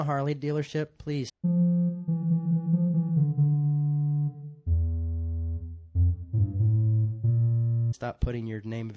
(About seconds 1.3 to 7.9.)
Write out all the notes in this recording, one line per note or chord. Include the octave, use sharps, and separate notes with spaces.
F3
E3
E3
E3
F3
E3
D3
D3
E2
F2
A2
G2
A2
A#2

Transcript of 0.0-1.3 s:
a Harley dealership, please